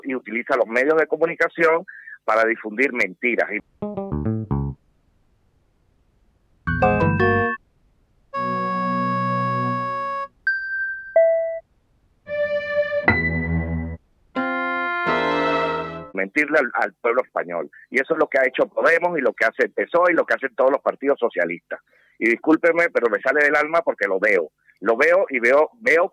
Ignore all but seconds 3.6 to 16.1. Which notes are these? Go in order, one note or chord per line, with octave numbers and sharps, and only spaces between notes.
G#3
G3
D2
A2
C#2
A#1 E2 C#6 F#6 G6
G#3 C5 F#5 D6 E7
G1 G2 D3 E3 A3 B5
A#3 F#4 C#6 A6
B2 F#3 B3 C#5
G6
E5
D5
E2 B6
C4 F4
E2 D4 A#4 C5 E5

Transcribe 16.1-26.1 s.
mentirle al, al pueblo español. Y eso es lo que ha hecho Podemos y lo que hace el PSOE y lo que hacen todos los partidos socialistas. Y discúlpeme, pero me sale del alma porque lo veo. Lo veo y veo, veo